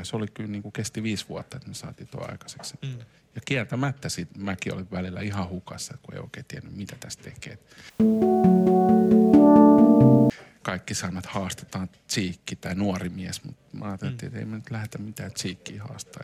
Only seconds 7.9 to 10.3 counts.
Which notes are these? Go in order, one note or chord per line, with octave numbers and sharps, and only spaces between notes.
A3
F#4
F#3
F#4
A3
A3
D4
A3
A#3
C3